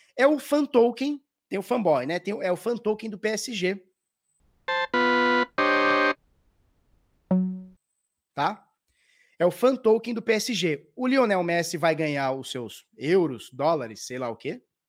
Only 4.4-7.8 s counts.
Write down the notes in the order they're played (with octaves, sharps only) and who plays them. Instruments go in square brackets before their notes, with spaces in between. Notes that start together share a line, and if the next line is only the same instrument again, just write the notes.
[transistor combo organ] C5 A5
B3 F4 B4
D4 G4 C5 C#5 D#5
[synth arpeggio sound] F#3